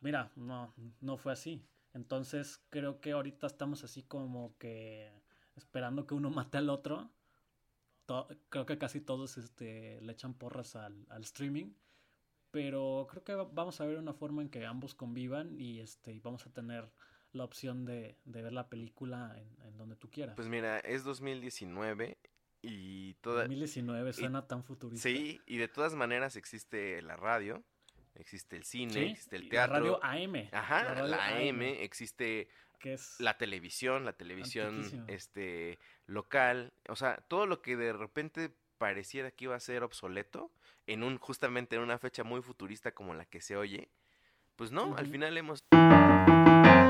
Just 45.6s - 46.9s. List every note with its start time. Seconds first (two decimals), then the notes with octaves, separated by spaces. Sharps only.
45.72 E3
45.90 F#2 D4
46.09 F#2
46.27 E3
46.46 E3
46.64 F#2 C4